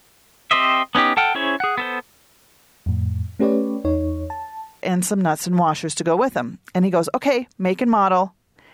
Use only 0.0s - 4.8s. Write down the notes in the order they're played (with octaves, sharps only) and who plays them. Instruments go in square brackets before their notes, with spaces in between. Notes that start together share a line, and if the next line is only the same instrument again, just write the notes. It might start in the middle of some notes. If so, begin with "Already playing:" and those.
[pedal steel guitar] C4 G4 C5 D#5 E5
B3 C#4 D#4 G4
A4 F#5 G5 F6
C#4 E4 G#4 C5 C#5
G#4 F#5
B3 A4 C5
[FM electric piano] F2 A2
A3 C#4 G4 B4 C#5 D5
E2 D#4 C#5
A5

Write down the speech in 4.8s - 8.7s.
and some nuts and washers to go with them. And he goes, "Okay, make and model."